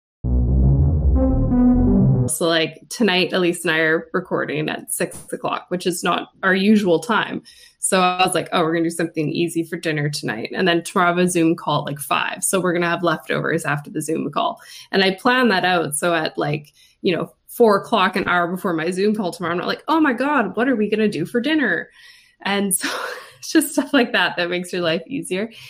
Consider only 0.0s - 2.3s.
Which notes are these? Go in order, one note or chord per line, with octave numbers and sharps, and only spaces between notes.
B1
C2
C#3
D#2
C2
C4
D#1
B3
F1
G3
C3
B2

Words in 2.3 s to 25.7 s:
So, like tonight, Elise and I are recording at six o'clock, which is not our usual time. So I was like, oh, we're going to do something easy for dinner tonight. And then tomorrow, a Zoom call at like five. So we're going to have leftovers after the Zoom call. And I plan that out. So at like, you know, four o'clock, an hour before my Zoom call tomorrow, I'm not like, oh my God, what are we going to do for dinner? And so it's just stuff like that that makes your life easier.